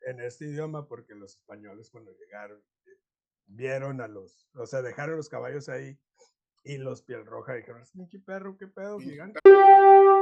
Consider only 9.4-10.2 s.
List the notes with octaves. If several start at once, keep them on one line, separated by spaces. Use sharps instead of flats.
G4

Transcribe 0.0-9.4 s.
En este idioma, porque los españoles cuando llegaron vieron a los, o sea, dejaron los caballos ahí Y los piel roja dijeron, pinche perro, qué pedo, gigante.